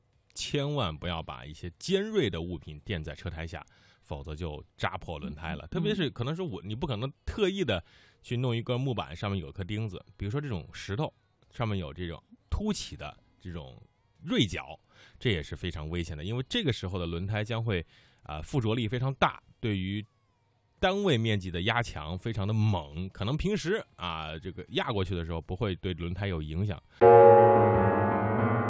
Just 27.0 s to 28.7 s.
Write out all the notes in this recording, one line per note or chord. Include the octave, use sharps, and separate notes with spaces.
A#2 F#4 A#4 C#5 F5 G#5
A2
A2
G#2
G2
G#2
G#2
A2
B2
A#2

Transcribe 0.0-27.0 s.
千万不要把一些尖锐的物品垫在车胎下，否则就扎破轮胎了。特别是可能是我，你不可能特意的去弄一个木板上面有颗钉子，比如说这种石头上面有这种凸起的这种锐角，这也是非常危险的，因为这个时候的轮胎将会啊、附着力非常大，对于单位面积的压强非常的猛，可能平时啊这个压过去的时候不会对轮胎有影响，